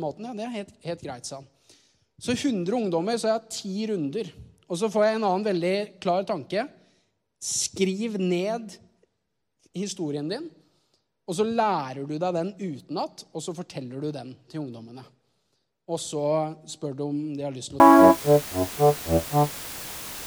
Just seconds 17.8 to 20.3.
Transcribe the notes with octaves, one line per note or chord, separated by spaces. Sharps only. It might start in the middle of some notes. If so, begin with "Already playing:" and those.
Already playing: C#4 E4
F#2
D3
F#2
D3
E2
D3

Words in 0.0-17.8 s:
måten. Ja, det er helt, helt greit, sa han. Så 100 ungdommer, så jeg har ti runder. Og så får jeg en annen veldig klar tanke. Skriv ned historien din, og så lærer du deg den utenat, og så forteller du den til ungdommene. Og så spør de om de har lyst til